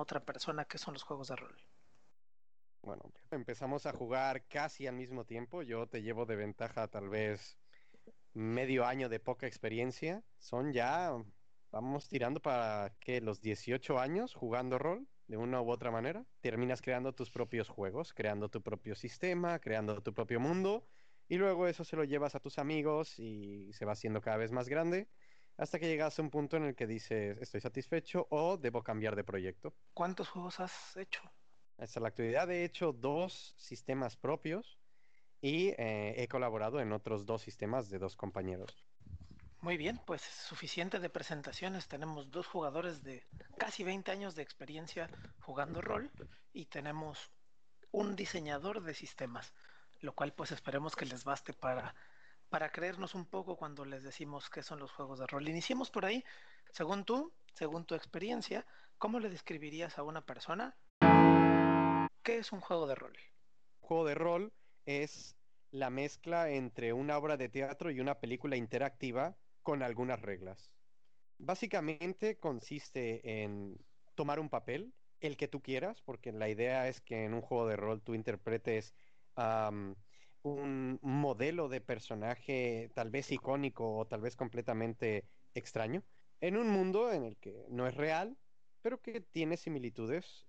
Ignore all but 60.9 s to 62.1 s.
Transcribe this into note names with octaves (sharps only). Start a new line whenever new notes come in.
F#2 E3 A3 E4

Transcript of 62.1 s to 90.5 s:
qué es un juego de rol? Un juego de rol es la mezcla entre una obra de teatro y una película interactiva con algunas reglas. Básicamente consiste en tomar un papel, el que tú quieras, porque la idea es que en un juego de rol tú interpretes un modelo de personaje tal vez icónico o tal vez completamente extraño, en un mundo en el que no es real, pero que tiene similitudes